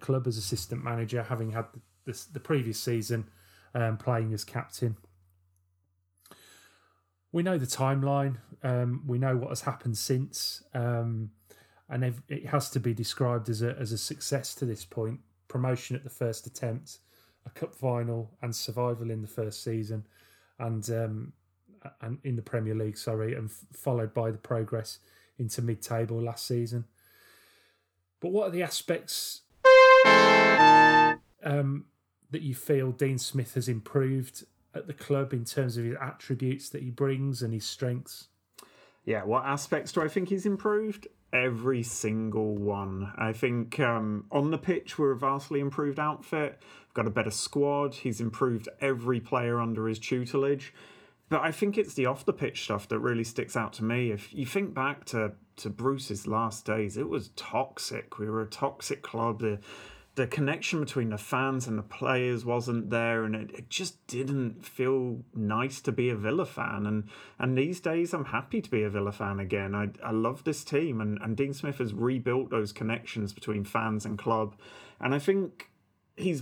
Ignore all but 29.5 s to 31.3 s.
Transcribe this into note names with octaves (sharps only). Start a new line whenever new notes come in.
C5
E3 G#3 A3 C4 A4 C5
A#2 D#3 D#4 A5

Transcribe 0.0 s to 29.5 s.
club as assistant manager, having had the, the previous season um, playing as captain. We know the timeline. Um, we know what has happened since, um, and it has to be described as a as a success to this point. Promotion at the first attempt, a cup final and survival in the first season, and um, and in the Premier League, sorry, and f- followed by the progress into mid-table last season. But what are the aspects